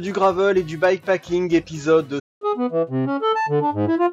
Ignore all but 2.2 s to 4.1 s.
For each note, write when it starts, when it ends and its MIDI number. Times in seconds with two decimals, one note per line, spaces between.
2.43 2.52 68
2.57 2.66 59
2.72 2.82 52
2.89 3.05 48
3.06 3.17 61
3.22 3.32 69
3.35 3.46 81
3.49 3.59 50
3.61 3.70 62
3.73 3.85 44
3.87 3.95 64
3.99 4.06 65